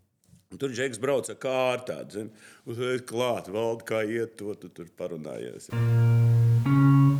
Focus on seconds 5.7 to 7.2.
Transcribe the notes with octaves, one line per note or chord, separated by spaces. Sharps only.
A#2 A#3
C#3 C#4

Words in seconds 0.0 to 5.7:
un Tur Džeks brauca kā ar tādu, uzreiz klāt, valda, kā iet, to tu tur parunājies.